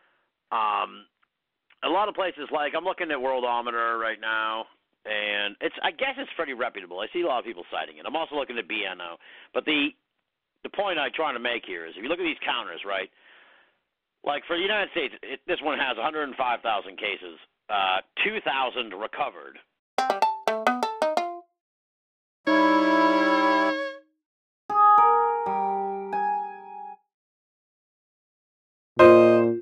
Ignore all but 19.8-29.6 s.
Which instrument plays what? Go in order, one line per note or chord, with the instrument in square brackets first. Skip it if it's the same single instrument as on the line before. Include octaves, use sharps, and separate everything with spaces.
[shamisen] C4
G3
A5
A3
B3
A4
D#4
F4
[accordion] G3 E4 [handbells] D#4 [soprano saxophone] C#5
[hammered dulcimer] G#4
A#4
G3
G#5
[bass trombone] A#2 [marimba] F4 [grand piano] C5 [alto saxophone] D#5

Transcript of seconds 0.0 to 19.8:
um, a lot of places like I'm looking at Worldometer right now, and it's I guess it's pretty reputable. I see a lot of people citing it. I'm also looking at BNO, but the the point I'm trying to make here is if you look at these counters, right? Like for the United States, it, this one has 105,000 cases, uh, 2,000 recovered.